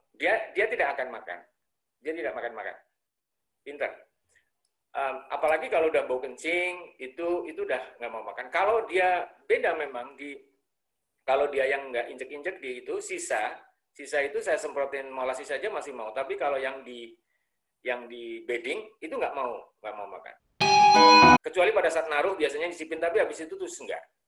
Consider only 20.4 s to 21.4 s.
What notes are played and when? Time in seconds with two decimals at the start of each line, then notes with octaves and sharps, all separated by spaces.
20.61 G4 G#5
20.94 D#4 B4
21.22 E2 F#4 F#5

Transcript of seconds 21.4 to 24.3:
Kecuali pada saat naruh biasanya disipin, tapi habis itu terus enggak.